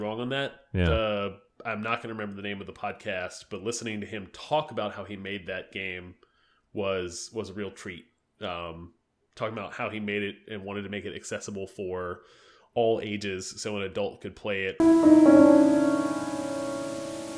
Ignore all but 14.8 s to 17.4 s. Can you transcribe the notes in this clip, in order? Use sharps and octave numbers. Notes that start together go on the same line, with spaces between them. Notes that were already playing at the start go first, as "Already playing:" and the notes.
Already playing: E4
D#4
C#4
D4